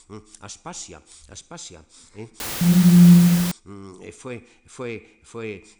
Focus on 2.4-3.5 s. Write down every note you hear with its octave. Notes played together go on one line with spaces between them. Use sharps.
F3
F#3
F3